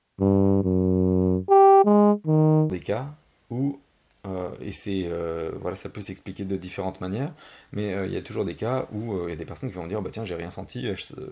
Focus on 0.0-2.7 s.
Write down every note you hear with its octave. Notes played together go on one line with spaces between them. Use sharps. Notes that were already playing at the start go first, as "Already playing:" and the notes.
G2
F#2
G4
G#3
D#3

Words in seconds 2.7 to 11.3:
des cas où euh, et c'est euh, voilà, ça peut s'expliquer de différentes manières, mais euh, il y a toujours des cas où il y a des personnes qui vont dire bah tiens j'ai rien senti,